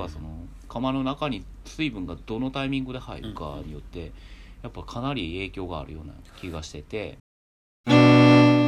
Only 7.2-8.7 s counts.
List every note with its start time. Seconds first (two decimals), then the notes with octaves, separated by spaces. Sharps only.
7.87 B2 D4